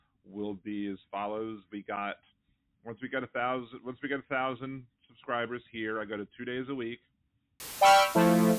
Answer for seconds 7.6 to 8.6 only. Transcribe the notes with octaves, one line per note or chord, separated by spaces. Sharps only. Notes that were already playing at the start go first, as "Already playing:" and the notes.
D5 G5 B5 C#6 E6 F6
F3 A3 E4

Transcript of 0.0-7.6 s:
will be as follows. We got once we get a thousand once we get a thousand subscribers here, I go to two days a week.